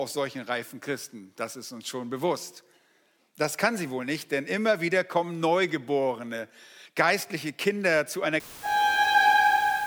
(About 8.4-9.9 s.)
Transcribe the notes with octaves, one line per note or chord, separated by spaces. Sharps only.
G5 G#5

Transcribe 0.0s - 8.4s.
aus solchen reifen Christen, das ist uns schon bewusst. Das kann sie wohl nicht, denn immer wieder kommen Neugeborene, geistliche Kinder zu einer